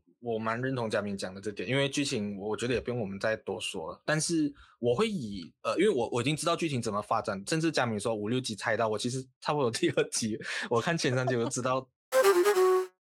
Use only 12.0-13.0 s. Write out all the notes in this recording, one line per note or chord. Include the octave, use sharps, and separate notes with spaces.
C5
G4
F4
G#4
F#4